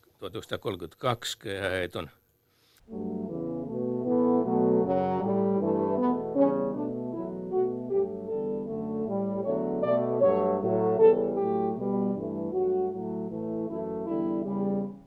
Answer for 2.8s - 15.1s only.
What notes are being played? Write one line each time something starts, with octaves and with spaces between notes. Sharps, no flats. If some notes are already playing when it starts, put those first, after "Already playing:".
G2 F#3 A3
E2 C#3 E3
B2 A3
A2 E3 A3 B3
B2 F#3 A3
F#2 C#3 F#3
A2 G3
G2 E3 A3
E2 B2 A3 B3
E2 C#3 G3 C#4
B2 A3 D4
E2 B2 F#3 A3 E4
B2 A3 F#4
G2 F#3 A3 G4
E2 D3 G3 A4
F#2 D3 A3
A2 G3
E2 D3 F#3 A3 C#5
B2 A3 D5
G2 F#3 A3 C#5
A2 F#3 A3
E2 C#3 E3 G3 A4
A2 F#3 A3 G4
B2 G3
G2 E3 A3
G2 F#3 A3 F#4
A2 F#3 A3
A2 E3 A3
F#2 E3 A3 E4
E2 D3 G3 E4
E2 C#3 G3